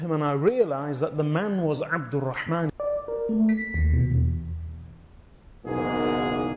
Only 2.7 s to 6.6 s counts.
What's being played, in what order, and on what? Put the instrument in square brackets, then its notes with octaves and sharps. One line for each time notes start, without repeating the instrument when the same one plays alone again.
[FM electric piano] D5
A#4
A3
B6
D#2
B2
E2
[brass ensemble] F#1 B1 E2 G#2 A#3 G#4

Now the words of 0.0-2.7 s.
him and I realized that the man was Abdul Rahman